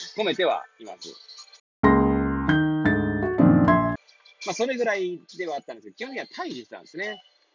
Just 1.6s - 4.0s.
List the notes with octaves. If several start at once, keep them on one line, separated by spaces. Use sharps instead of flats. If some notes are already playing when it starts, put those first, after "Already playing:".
C#2 A#3 G#4 C6 A#6
D#3 G6
D2 G#2 A6
F#4
F#2 A#2 D#3 F3 C4 D4
A#1 E5 C6 G#6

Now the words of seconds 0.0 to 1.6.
込めてはいます。